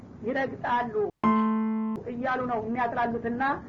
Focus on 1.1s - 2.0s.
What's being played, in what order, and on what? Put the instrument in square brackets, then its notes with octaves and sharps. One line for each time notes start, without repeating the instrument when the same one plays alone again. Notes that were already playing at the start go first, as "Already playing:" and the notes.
[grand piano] A3 C6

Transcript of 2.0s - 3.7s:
እያሉ ነው የሚያጥላሉትና